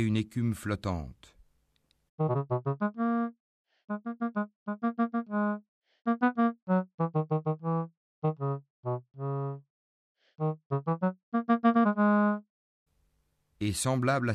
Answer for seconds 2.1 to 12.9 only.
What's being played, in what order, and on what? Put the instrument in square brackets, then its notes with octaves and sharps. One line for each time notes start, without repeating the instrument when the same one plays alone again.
[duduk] D#3
B2
C#3
B2
C#3
G#3
A#3
G#3
A#3
A#3
G#3
G#3
A#3
A#3
A#3
G#3
A#3
B3
A#3
F#3
E3
D#3
D#3
D#3
E3
D#3
C#3
B2
C#3
D#3
C#3
E3
F#3
A#3
A#3
A#3
A#3
G#3
G#3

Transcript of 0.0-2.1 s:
une écume flottante.